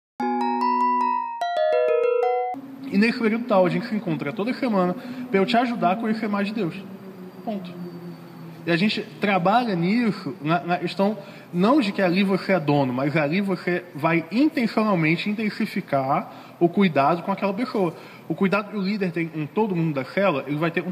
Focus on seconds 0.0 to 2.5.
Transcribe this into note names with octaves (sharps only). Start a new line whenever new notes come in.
B3 F#4 G#5
A#5
B5
B5
A#5
F5
D#5
B4
A#4
B4
F#5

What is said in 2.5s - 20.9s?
E nesse período tal, a gente se encontra toda semana para eu te ajudar a conhecer mais de Deus. Ponto. E a gente trabalha nisso na, na questão não de que ali você é dono, mas ali você vai intencionalmente intensificar o cuidado com aquela pessoa. O cuidado que o líder tem com todo mundo da cela, ele vai ter com